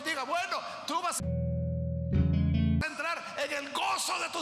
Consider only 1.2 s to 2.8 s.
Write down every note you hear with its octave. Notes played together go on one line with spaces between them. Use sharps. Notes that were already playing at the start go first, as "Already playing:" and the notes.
Already playing: E2 B2 F#3
E2 C#3 F#3
G#3
A3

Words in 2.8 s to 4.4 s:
a entrar en el gozo de tu